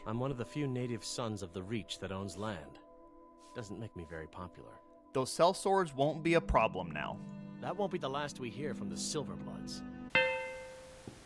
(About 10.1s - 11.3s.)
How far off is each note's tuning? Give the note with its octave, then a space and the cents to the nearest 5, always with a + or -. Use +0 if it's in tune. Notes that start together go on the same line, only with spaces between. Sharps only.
C5 -15 A5 +35